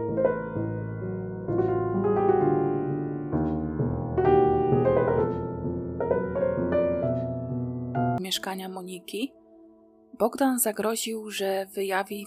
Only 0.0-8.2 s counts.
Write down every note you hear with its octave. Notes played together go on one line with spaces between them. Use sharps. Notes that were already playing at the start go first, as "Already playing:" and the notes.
Already playing: A2 A#4
A1
C5
B4
A1
F#3
A1 F4
F#4
F4
G3
G#4
G4
F#4
D3 F4
D3
D#2
E1
F#4
D#2 G4
E1 G#4
C5
B4
A#4
F2 A4
F2
A#4
F#3 B4
C#5
C5
F2
D5
B2 E5
B2
B2 F5